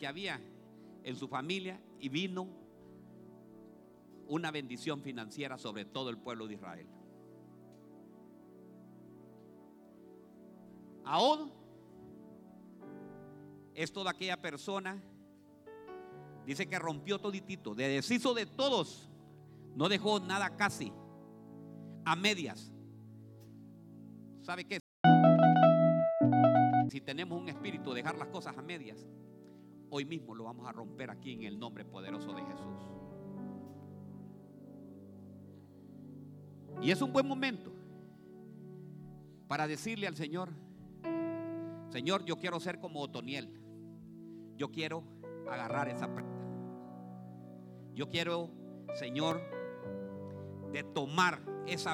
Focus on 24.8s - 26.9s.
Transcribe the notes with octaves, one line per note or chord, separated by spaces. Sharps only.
E3 B3 D4 F#5
E5
E5
F#5
F#5
E5
B2 B3 D4
F#5
E5
F#5
F#5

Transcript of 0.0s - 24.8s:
que había en su familia y vino una bendición financiera sobre todo el pueblo de Israel. Ahora es toda aquella persona, dice que rompió toditito, de deshizo de todos, no dejó nada casi, a medias. ¿Sabe qué?